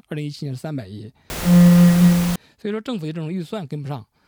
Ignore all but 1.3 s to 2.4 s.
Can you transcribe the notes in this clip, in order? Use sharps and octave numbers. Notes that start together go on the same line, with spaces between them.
F3